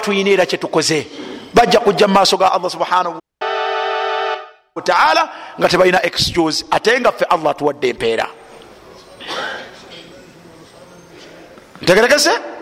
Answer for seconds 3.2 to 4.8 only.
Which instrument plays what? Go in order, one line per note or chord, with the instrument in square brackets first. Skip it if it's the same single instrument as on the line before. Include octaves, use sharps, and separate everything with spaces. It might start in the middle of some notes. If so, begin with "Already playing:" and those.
[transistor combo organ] G4 A4 D#5 E5 F#5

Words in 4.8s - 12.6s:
wataala nga tebalina excuse ate nga ffe allah atuwadde empeera. Ntegerekese?